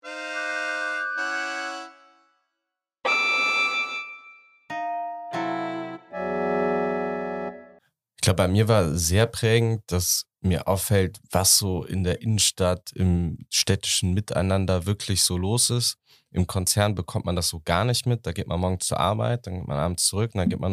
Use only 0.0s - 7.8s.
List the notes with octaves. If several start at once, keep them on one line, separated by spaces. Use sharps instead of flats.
D#4 C5 F5
D6 F#6 G6
C#4 E4 F#5
D6 E6
D#4 F5
C3 F#3 E4 A4
E2 F#3 D5 E5 G#5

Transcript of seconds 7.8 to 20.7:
Ich glaube, bei mir war sehr prägend, dass mir auffällt, was so in der Innenstadt, im städtischen Miteinander wirklich so los ist. Im Konzern bekommt man das so gar nicht mit. Da geht man morgens zur Arbeit, dann geht man abends zurück und dann geht man